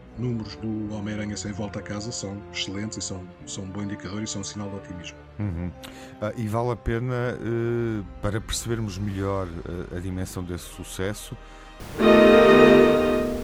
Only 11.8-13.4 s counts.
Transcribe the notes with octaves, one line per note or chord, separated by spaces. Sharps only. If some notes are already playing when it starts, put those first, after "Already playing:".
D#3 A3 B3 F4 G4 D#5